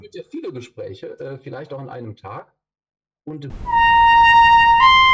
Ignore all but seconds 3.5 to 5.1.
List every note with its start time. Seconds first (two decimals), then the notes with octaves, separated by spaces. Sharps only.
3.68 A#5
4.81 C6